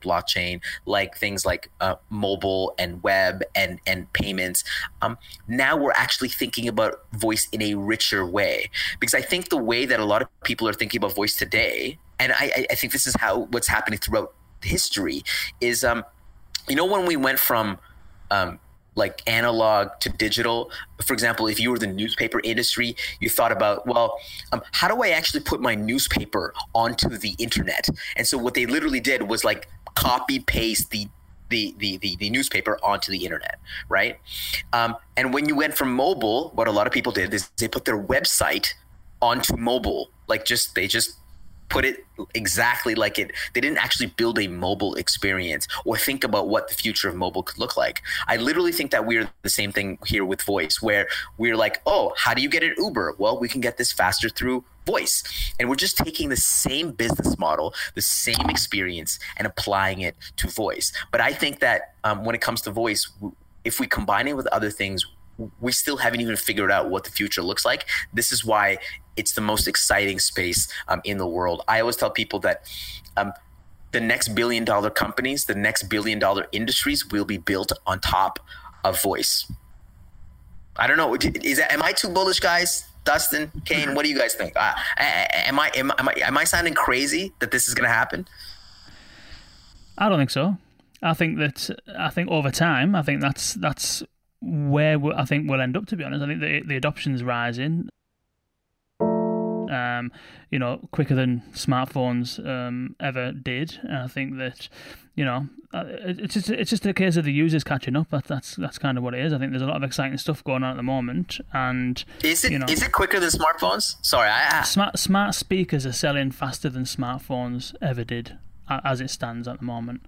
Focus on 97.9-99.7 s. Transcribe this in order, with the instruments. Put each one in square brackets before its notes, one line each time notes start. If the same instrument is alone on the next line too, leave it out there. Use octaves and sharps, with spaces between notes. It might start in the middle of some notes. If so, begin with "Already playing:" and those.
[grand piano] F3 A3 D5 A#5